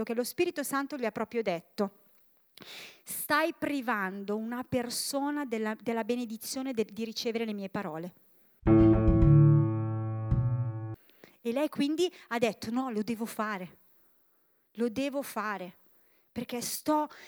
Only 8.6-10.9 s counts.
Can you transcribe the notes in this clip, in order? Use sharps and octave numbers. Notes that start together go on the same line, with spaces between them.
A2 D3
E3
A2 F3
E3
D3
B2